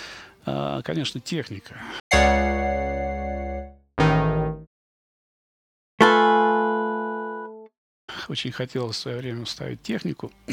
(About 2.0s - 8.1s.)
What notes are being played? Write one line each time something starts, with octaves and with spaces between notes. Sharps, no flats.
C#2 C#5 D5 F#5 C7
A1 D#3
A3 F4 A4 B4 G#5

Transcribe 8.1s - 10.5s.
Очень хотелось в свое время вставить технику.